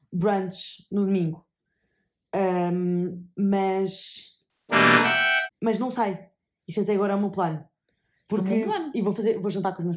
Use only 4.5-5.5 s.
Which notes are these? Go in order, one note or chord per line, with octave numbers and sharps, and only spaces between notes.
B2 E3 G3 A3 A#3 D4
E5 F#5 G5